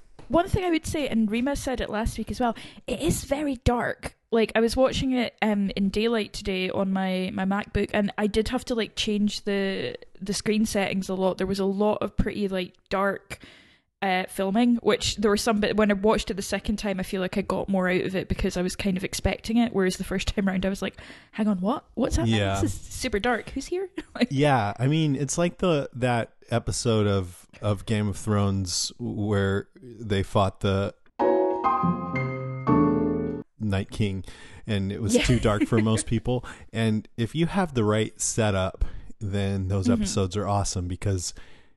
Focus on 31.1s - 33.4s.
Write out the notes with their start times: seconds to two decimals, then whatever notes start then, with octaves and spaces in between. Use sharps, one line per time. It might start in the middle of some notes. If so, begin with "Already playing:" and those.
31.19 E4 F#4 B4 C#5 G#5 A#5
31.64 G5 C6 D#6
31.83 F2
32.13 C3 C7
32.67 E1 A3 D4 A5 C#6